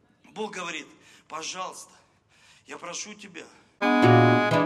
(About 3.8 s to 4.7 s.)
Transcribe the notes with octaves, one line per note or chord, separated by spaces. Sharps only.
G#3 B3 D4 F#5
A#2 F4 F#4
E3 G#3 D4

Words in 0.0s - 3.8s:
Бог говорит, пожалуйста, я прошу тебя,